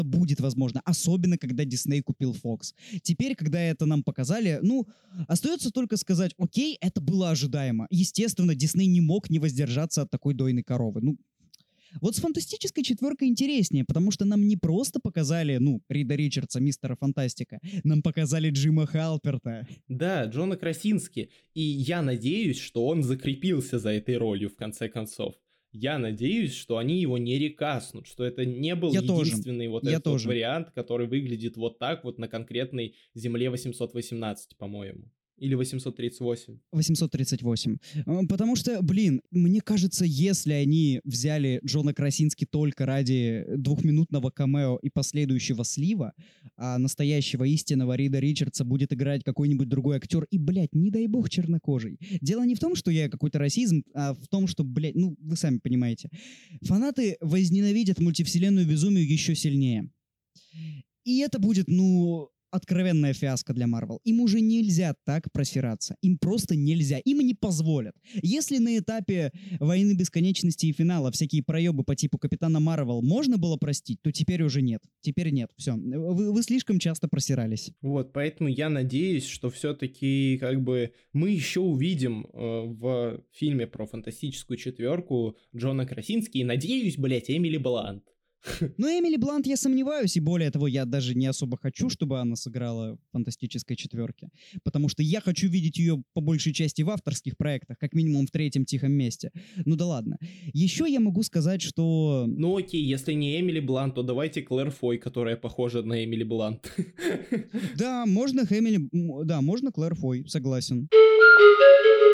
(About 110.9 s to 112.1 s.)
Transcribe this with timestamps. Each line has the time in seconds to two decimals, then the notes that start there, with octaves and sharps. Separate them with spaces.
110.92 A4
111.20 F6
111.38 G#4
111.60 C#5
111.83 A4
111.99 G#4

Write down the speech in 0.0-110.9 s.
будет возможно, особенно когда Дисней купил Fox. Теперь, когда это нам показали, ну, остается только сказать, окей, это было ожидаемо. Естественно, Дисней не мог не воздержаться от такой дойной коровы. Ну, вот с фантастической четверкой интереснее, потому что нам не просто показали, ну, Рида Ричардса, мистера Фантастика, нам показали Джима Халперта. Да, Джона Красински. И я надеюсь, что он закрепился за этой ролью в конце концов. Я надеюсь, что они его не рекаснут, что это не был Я тоже. единственный вот Я этот вот тоже. вариант, который выглядит вот так вот на конкретной земле 818, по-моему. Или 838. 838. Э, Потому что, блин, мне кажется, если они взяли Джона Красински только ради двухминутного камео и последующего слива, а настоящего истинного Рида Ричардса будет играть какой-нибудь другой актер, и, блядь, не дай бог чернокожий. Дело не в том, что я какой-то расизм, а в том, что, блядь, ну, вы сами понимаете. Фанаты возненавидят мультивселенную безумию еще сильнее. И это будет, ну, откровенная фиаско для Марвел. Им уже нельзя так просираться. Им просто нельзя. Им не позволят. Если на этапе Войны Бесконечности и финала всякие проебы по типу Капитана Марвел можно было простить, то теперь уже нет. Теперь нет. Все. Вы, вы слишком часто просирались. Вот, поэтому я надеюсь, что все-таки как бы мы еще увидим э, в фильме про фантастическую четверку Джона Красински и надеюсь, блять, Эмили Блант. Но Эмили Блант я сомневаюсь, и более того, я даже не особо хочу, чтобы она сыграла в фантастической четверке. Потому что я хочу видеть ее по большей части в авторских проектах, как минимум в третьем тихом месте. Ну да ладно. Еще я могу сказать, что... Ну окей, если не Эмили Блант, то давайте Клэр Фой, которая похожа на Эмили Блант. Да, можно Эмили... Да, можно Клэр Фой, согласен,